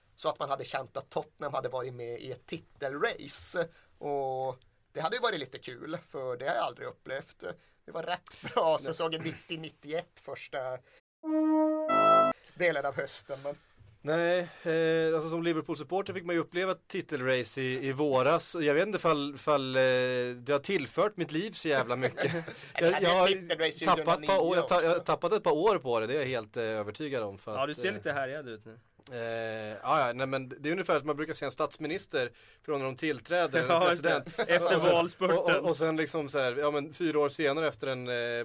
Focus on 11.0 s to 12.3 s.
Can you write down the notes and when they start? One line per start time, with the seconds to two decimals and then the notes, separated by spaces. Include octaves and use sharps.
11.25 D#4
11.89 G#1 C4 E5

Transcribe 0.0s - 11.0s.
så att man hade känt att Tottenham hade varit med i ett titelrace. Och det hade ju varit lite kul för det har jag aldrig upplevt. Det var rätt bra säsongen 90-91 första